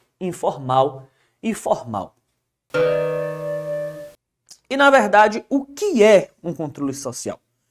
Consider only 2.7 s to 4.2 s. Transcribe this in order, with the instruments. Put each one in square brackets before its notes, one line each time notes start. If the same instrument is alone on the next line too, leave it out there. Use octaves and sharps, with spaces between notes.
[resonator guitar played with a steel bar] D#3 [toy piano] B4 [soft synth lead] D5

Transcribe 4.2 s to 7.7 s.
E na verdade, o que é um controle social?